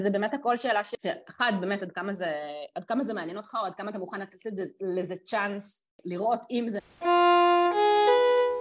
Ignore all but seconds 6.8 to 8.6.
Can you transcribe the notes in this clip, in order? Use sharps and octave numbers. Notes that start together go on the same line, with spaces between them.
F4
G#4
B4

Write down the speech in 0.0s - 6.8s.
זה באמת הכל שאלה ש... אחד, באמת עד כמה זה, עד כמה זה מעניין אותך, או עד כמה אתה מוכן לתת לזה, לזה צ'אנס לראות אם זה